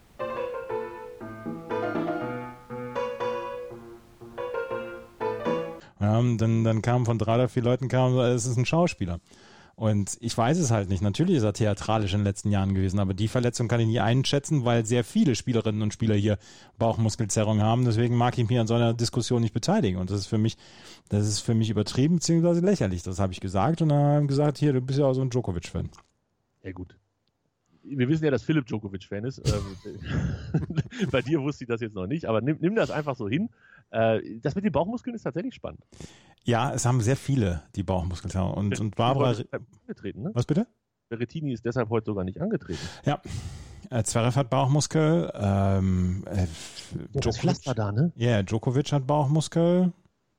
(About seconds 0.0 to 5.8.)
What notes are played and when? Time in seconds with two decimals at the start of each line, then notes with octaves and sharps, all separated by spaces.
0.19 A#2 C5 D5
0.30 C5
0.36 B4 C#5
0.54 A#4 C5
0.69 A#2 A4 B4
1.21 A2
1.46 E3
1.70 A2 A4 B4
1.82 D#4 F4
1.95 E3 D4 E4
2.07 D#4 F4
2.21 B2
2.70 B2
2.95 B4 C#5
3.20 A#2 B4 C#5
3.70 A#2
4.21 A#2
4.38 B4 C#5
4.54 A#4 C5
4.71 A#2 A#4 C5
5.20 A2 A4 B4
5.40 D5
5.45 E3 B4 C#5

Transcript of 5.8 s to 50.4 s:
Und dann, dann kam von drei oder vier Leuten kam, so, es ist ein Schauspieler. Und ich weiß es halt nicht. Natürlich ist er theatralisch in den letzten Jahren gewesen, aber die Verletzung kann ich nie einschätzen, weil sehr viele Spielerinnen und Spieler hier Bauchmuskelzerrung haben. Deswegen mag ich mich an so einer Diskussion nicht beteiligen. Und das ist für mich, das ist für mich übertrieben bzw. lächerlich. Das habe ich gesagt und dann haben gesagt, hier, du bist ja auch so ein Djokovic-Fan. Ja, gut. Wir wissen ja, dass Philipp Djokovic Fan ist. Ähm, Bei dir wusste ich das jetzt noch nicht, aber nimm, nimm das einfach so hin. Äh, Das mit den Bauchmuskeln ist tatsächlich spannend. Ja, es haben sehr viele die Bauchmuskelzerrung. Und, und Barbara, ist angetreten, ne? was bitte? Berrettini ist deshalb heute sogar nicht angetreten. Ja. Äh, Zverev hat Bauchmuskel. Ähm, äh, das Pflaster da, ne? Ja, yeah, Djokovic hat Bauchmuskel.